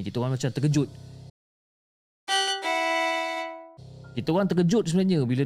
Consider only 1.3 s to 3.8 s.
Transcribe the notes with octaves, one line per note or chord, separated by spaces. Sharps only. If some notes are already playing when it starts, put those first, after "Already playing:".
G4 F#6
E4 F#5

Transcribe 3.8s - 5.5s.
Kita orang terkejut sebenarnya bila